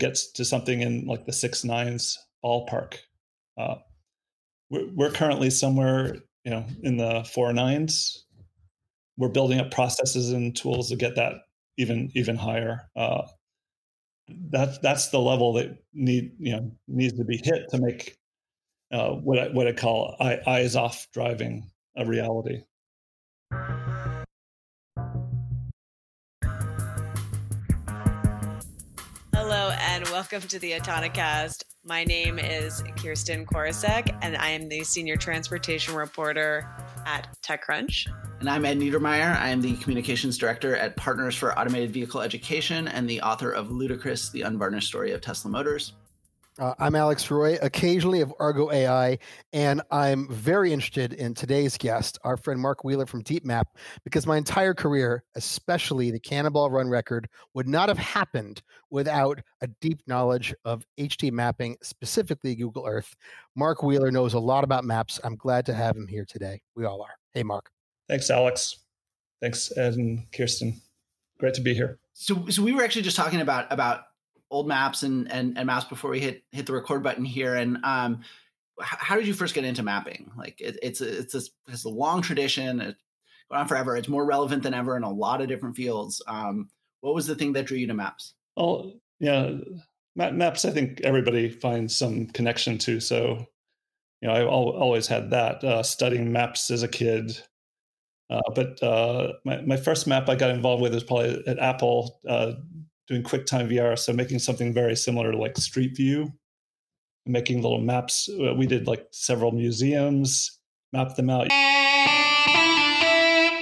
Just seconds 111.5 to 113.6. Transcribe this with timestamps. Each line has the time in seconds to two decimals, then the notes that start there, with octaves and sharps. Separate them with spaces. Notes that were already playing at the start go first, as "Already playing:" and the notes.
Already playing: C#4
112.07 D4
112.47 D4
112.54 E4
112.77 D4
113.01 E4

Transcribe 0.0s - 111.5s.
get to something in like the six nines ballpark. Uh, we're, currently somewhere, you know, in the four nines. We're building up processes and tools to get that even even higher. Uh, that's that's the level that need you know needs to be hit to make uh, what I, what I call eyes off driving a reality. Welcome to the Autonocast. My name is Kirsten Korosek, and I am the senior transportation reporter at TechCrunch. And I'm Ed Niedermeyer. I am the communications director at Partners for Automated Vehicle Education and the author of Ludicrous, the Unvarnished Story of Tesla Motors. Uh, I'm Alex Roy, occasionally of Argo AI, and I'm very interested in today's guest, our friend Mark Wheeler from DeepMap, because my entire career, especially the Cannonball Run record, would not have happened without a deep knowledge of HD mapping, specifically Google Earth. Mark Wheeler knows a lot about maps. I'm glad to have him here today. We all are. Hey, Mark. Thanks, Alex. Thanks, Ed and Kirsten. Great to be here. So, so we were actually just talking about about old maps and, and, and maps before we hit hit the record button here. And um, how did you first get into mapping? Like it, it's it's a, it's a long tradition. It's gone on forever. It's more relevant than ever in a lot of different fields. Um, what was the thing that drew you to maps? Oh yeah, maps. I think everybody finds some connection to. So you know, I always had that uh, studying maps as a kid. Uh, but uh, my, my first map I got involved with was probably at Apple, uh, doing QuickTime VR, so making something very similar to like Street View, making little maps. Uh, we did like several museums, map them out.